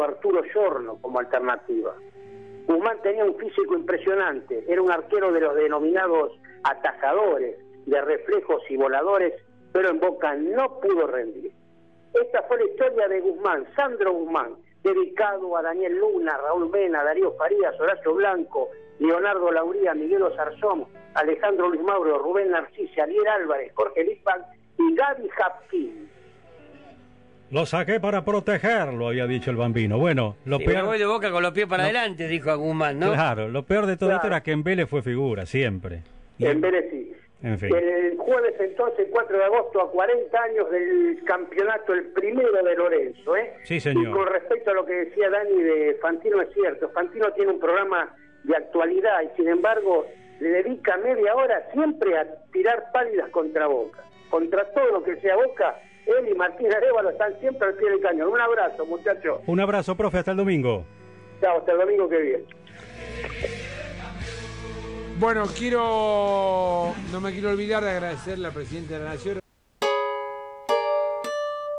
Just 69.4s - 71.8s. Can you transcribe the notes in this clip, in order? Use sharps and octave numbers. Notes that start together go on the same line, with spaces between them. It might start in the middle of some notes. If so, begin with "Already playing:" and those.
G#4 C#5 B5 D#6
G#4 A#4 D5
D5